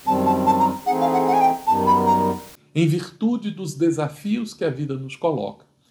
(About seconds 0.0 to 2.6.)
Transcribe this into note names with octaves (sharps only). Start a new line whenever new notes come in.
F#2 D#3 G3 C4 A5
A5
A5
A#5
E3 A3 C4 D#4 G#4 F#5
F5
F#5
F#5
G#5
G5
F#2 D#3 G3 B3 D#4 A5
B5
A#5